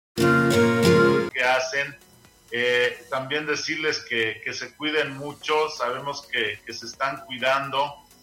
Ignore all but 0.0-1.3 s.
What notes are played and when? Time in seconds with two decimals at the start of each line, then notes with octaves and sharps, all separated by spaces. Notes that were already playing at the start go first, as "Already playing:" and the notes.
0.18 F2 C#3 A#3 F4
0.50 A#2 A#3 F4 A#4 C#5
0.83 C#3 F3 G#3 F4 G#4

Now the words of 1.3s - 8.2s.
que hacen eh, también decirles que, que, se cuiden mucho, sabemos que, que se están cuidando,